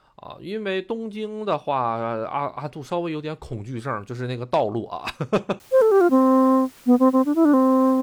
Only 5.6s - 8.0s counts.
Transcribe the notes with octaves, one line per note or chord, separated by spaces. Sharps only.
C5
A4
G4
F4
C4
B3
C4
C4
D4
E4
D4
C4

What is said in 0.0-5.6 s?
啊，因为东京的话，阿阿杜稍微有点恐惧症，就是那个道路啊，